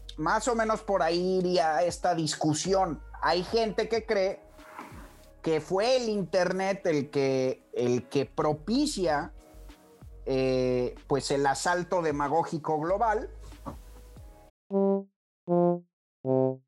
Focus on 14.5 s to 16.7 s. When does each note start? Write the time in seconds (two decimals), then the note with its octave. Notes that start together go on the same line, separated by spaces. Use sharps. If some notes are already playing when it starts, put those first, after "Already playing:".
14.72 G3
15.49 F3
16.25 C3